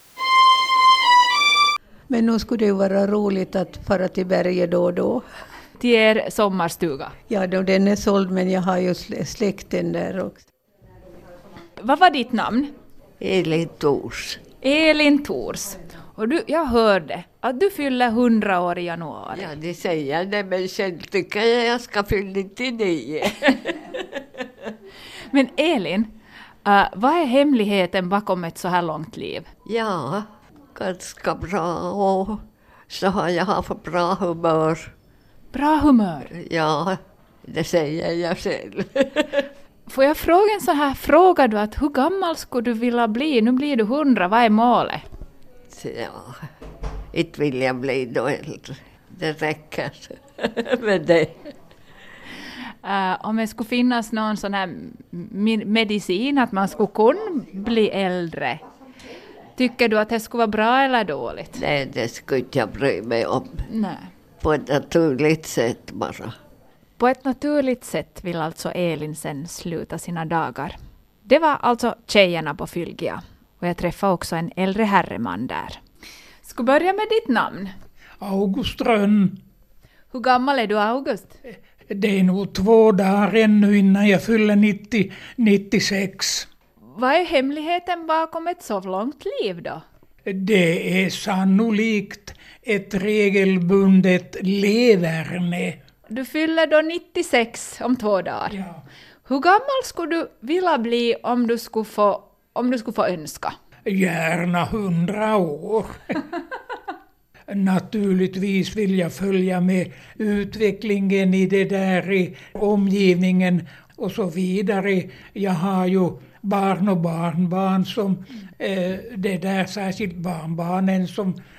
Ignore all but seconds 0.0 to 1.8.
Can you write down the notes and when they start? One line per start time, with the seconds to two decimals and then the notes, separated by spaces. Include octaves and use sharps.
0.21 C6
0.78 C6
1.06 B5
1.35 D6